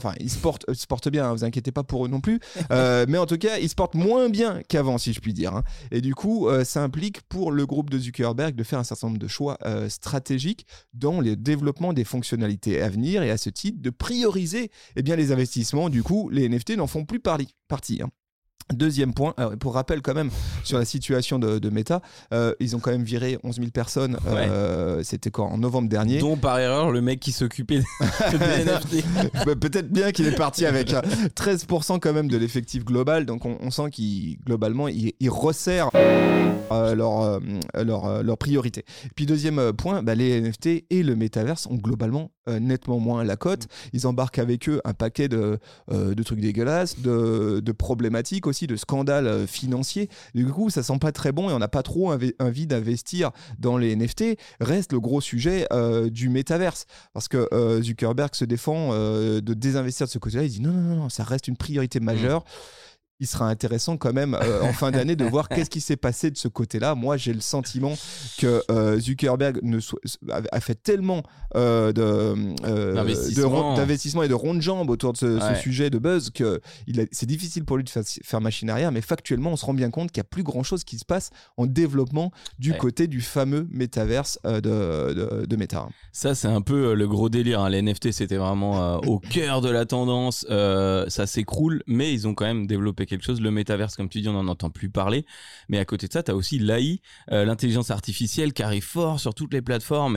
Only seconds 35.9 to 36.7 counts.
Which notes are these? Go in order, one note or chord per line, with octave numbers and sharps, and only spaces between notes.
G#2 F3 B3 C#5 D#5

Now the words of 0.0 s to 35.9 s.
Enfin, ils se portent, euh, se portent bien, hein, vous inquiétez pas pour eux non plus. Euh, mais en tout cas, ils se portent moins bien qu'avant, si je puis dire. hein. Et du coup, euh, ça implique pour le groupe de Zuckerberg de faire un certain nombre de choix euh, stratégiques dans le développement des fonctionnalités à venir et à ce titre de prioriser eh bien, les investissements. Du coup, les NFT n'en font plus parli- partie. Hein. Deuxième point, alors, pour rappel quand même sur la situation de, de Meta, euh, ils ont quand même viré 11 000 personnes. euh, C'était quand en novembre dernier. Dont par erreur le mec qui s'occupait des NFT. Bah, Peut-être bien qu'il est parti avec euh, 13% quand même de l'effectif global, donc on, on sent qu'ils globalement ils, ils resserrent